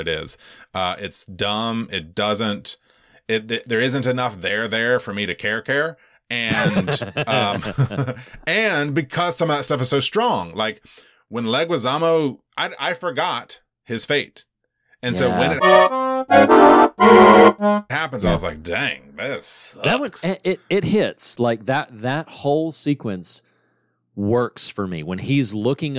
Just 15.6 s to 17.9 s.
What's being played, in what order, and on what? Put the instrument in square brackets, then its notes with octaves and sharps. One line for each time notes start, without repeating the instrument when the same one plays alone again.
[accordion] F#3 D5 D#5 A#5 C#6
C4
G#2 C#4 F5 F#5 G#5
B3 D4 D#4 F4 G4 A4
A2 G#3 F#4 A#4 B5 C6
G#3